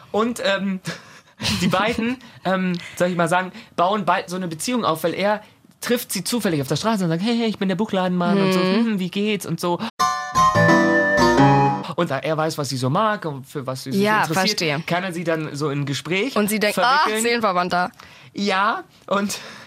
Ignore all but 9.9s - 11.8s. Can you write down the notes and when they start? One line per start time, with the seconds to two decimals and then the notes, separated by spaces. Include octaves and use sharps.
10.00 D5 F#5 C6
10.35 D1 D#5 F#5 G#5 C6
10.55 A2 E3 D5
10.68 G2 B3 E4
11.17 A#1 B3 D#4 F4
11.38 G2 C#3 G#5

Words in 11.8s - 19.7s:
Und er weiß, was sie so mag und für was sie sich Ja, interessiert, verstehe. kann er sie dann so in Gespräch Und sie denkt, ach, verwickeln. Seelenverwandter. Ja, und